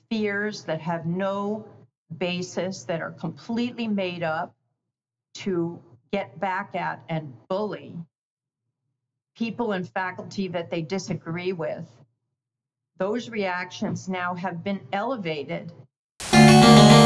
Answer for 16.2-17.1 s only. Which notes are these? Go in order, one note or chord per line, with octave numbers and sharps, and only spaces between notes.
D2 F4
F#4
D2 A#3
G#3
D3 A#3